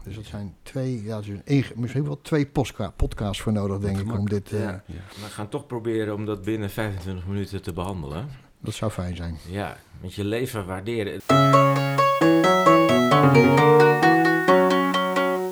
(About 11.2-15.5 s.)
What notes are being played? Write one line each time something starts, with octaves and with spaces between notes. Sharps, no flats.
C#3 E5
C#5
C#5
C#5
E3 C#5
F#3 E5
E3 C#5
B2 E5
D3 C#4
C#3
B2 A#4
C#3
D3 A#3
F#4
E3 F#4
F#4
F#3 C#4
C#4
C#4
C#4